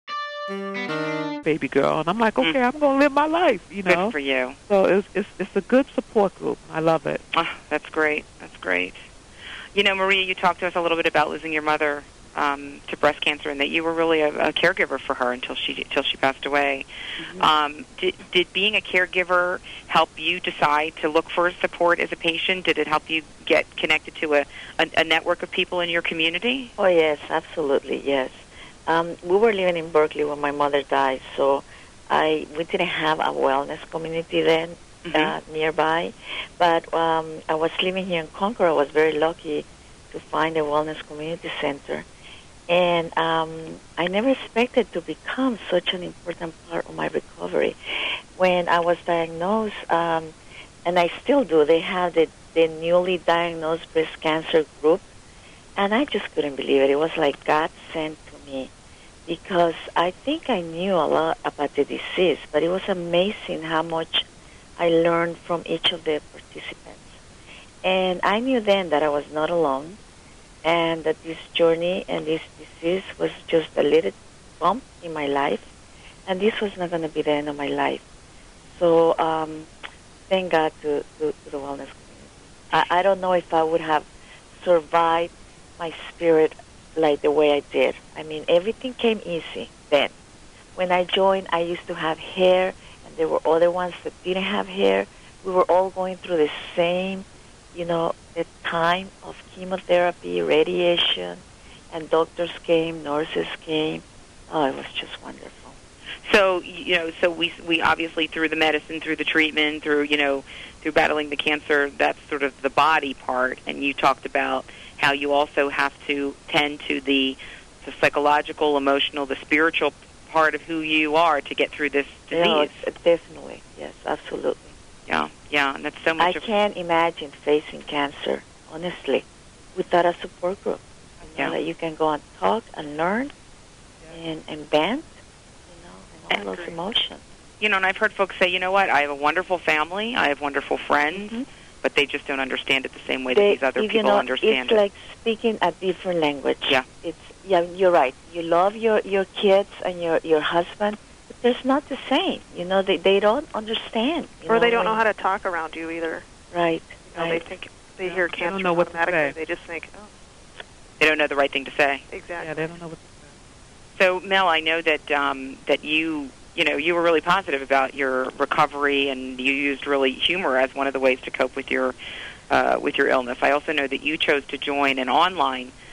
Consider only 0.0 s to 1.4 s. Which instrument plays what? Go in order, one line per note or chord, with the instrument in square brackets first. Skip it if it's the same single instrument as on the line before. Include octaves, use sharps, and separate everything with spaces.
[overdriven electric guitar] D5
[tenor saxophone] G3
[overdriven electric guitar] B3
[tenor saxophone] D#3 [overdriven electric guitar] D4
[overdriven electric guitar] D4